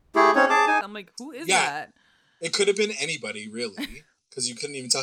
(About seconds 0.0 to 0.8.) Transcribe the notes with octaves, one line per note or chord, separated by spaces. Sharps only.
A3 E4 G4 G#4
C4 C#4 D#4 C#5
G#4 A5 D6
D#4 G#5